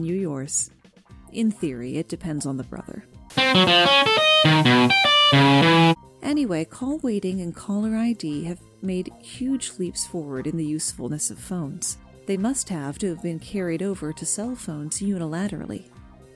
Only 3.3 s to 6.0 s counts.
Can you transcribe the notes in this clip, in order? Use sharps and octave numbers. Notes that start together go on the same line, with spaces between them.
C4
F#3
F3
C#4
A4
D#5
D#3
B2
G5
D5
C#3
E3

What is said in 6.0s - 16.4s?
Anyway, call waiting and caller ID have made huge leaps forward in the usefulness of phones. They must have to have been carried over to cell phones unilaterally.